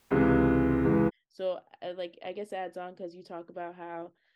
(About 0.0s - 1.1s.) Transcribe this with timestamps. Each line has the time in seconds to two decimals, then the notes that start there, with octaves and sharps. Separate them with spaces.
0.11 C#2 C3 E3 G#3
0.85 C#2 C3 E3 G#3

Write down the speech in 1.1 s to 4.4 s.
So like I guess adds on because you talk about how